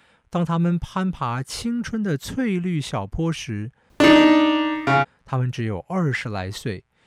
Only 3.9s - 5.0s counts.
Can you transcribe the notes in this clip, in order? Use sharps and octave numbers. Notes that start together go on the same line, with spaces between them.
D4 D#4
C#3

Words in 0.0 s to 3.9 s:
当他们攀爬青春的翠绿小坡时，